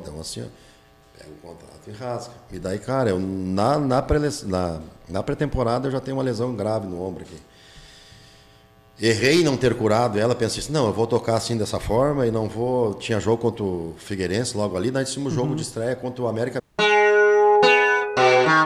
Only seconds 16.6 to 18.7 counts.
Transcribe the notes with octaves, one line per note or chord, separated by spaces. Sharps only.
G#3
B3
B2
D#3